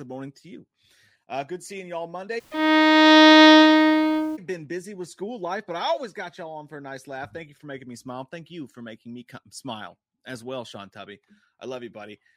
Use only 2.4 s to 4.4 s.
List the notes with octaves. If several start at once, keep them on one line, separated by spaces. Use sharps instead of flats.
D#4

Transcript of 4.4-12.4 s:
Been busy with school life, but I always got y'all on for a nice laugh. Thank you for making me smile. Thank you for making me come, smile as well, Sean Tubby. I love you, buddy.